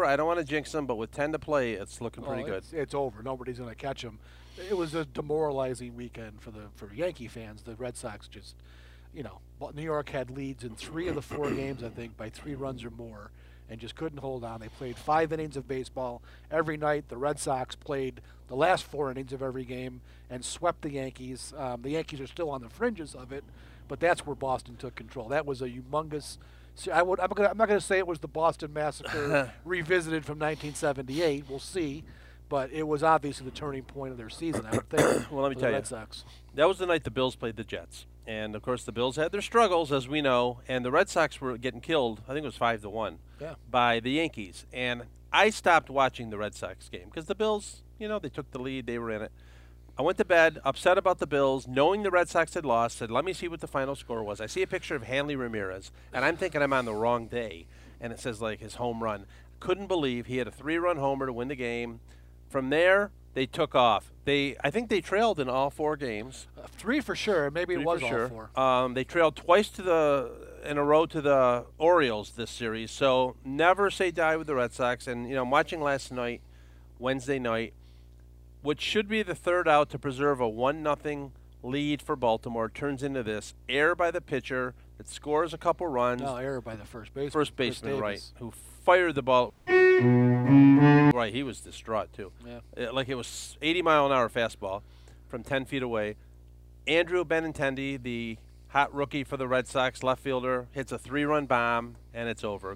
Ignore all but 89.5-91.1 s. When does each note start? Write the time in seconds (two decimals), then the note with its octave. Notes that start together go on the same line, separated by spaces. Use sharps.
89.68 F#4
90.02 B2
90.46 C#3
90.79 D3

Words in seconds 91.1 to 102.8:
Right, he was distraught too. Yeah. Uh, like it was 80 mile an hour fastball from 10 feet away. Andrew Benintendi, the hot rookie for the Red Sox left fielder, hits a three-run bomb and it's over.